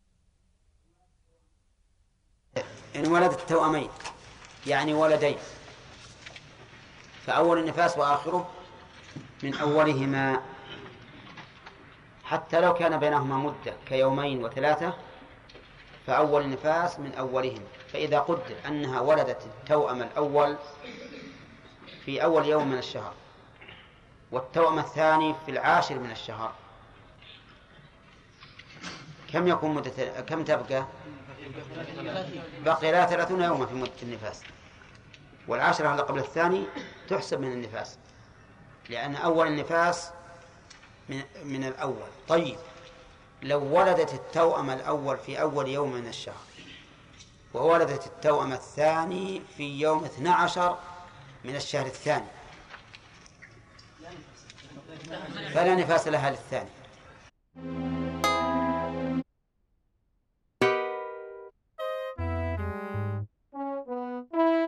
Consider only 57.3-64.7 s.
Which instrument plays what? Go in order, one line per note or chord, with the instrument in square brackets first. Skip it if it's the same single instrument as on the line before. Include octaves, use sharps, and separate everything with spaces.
[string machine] E2 C4
[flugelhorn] E4 [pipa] G#4
[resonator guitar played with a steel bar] G4 A#4 B4 D#5 F#5
[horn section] C5 D#5
[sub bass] F2 [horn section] B3 E4
[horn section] G3 G#3
[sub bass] G#2
[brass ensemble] C#4
B3
E4